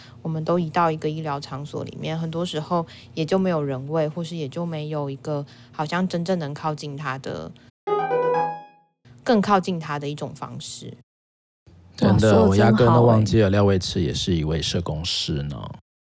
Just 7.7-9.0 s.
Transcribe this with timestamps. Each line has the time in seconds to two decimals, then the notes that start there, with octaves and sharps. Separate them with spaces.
7.87 G#4
7.99 G5
8.11 B4
8.22 B4
8.34 G#5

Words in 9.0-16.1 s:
更靠近他的一种方式。真的，我压根都忘记了，廖尉慈也是一位社工师呢。